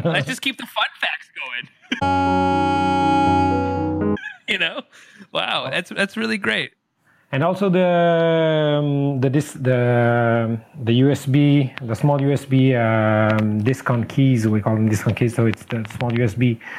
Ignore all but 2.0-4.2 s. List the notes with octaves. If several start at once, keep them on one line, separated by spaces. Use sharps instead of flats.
F#2 C#4
F#3
D#3
F#3
D#3
F#2
B3
D#3
G#3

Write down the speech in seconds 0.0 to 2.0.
Let's just keep the fun facts going.